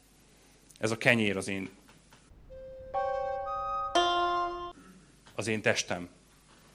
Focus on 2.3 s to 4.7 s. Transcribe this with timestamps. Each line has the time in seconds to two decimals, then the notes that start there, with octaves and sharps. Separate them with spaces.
2.50 C5
2.94 C5 C#5 G5 C#6
3.46 D#6
3.95 F4 C6